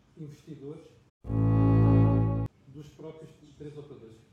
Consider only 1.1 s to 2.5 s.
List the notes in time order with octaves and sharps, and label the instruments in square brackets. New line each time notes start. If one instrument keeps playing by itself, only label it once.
[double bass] A1 C#4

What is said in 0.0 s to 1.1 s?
investidores